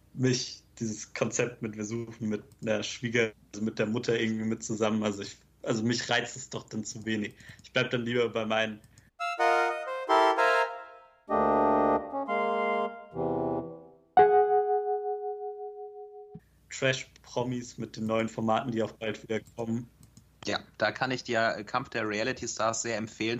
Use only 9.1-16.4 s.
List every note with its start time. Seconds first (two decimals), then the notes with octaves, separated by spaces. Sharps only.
9.20 F5 E6
9.39 F4 A#4 D#5 F#5
9.69 D#5
9.87 C5
10.09 E4 G4 A4 A#4 C6
10.37 A#4 C5 E5 F5 G#5 A#5
11.30 D2 A3 A#3 D4 G4 D#5
12.13 C#4
12.28 G#3 A#3 F5 C6
13.14 E2 C3 E3
14.17 G#4 F#5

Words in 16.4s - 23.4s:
Trash-Promis mit den neuen Formaten, die auch bald wieder kommen. Ja, da kann ich dir Kampf der Reality Stars sehr empfehlen.